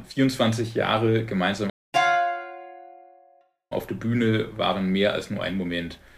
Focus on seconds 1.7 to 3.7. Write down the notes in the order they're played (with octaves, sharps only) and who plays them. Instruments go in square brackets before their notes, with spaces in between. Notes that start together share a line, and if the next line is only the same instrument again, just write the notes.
[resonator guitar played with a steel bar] F4 C#5 F5 F#5